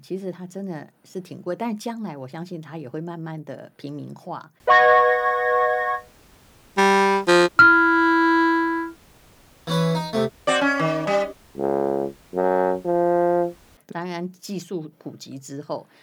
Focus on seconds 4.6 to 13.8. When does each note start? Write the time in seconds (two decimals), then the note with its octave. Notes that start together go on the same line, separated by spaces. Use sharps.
4.67 B4 D#5 F#5 C#6 G#6 A#6
6.78 G3
7.28 F3
7.59 E4 F6
9.67 E3 C#4 B4
9.95 D#4
10.13 C3 A3
10.47 C4 F#4 D5
10.61 C#4
10.79 D#3
11.07 G3
11.57 C#2
12.34 F#2
12.85 F3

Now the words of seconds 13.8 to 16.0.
当然技术普及之后，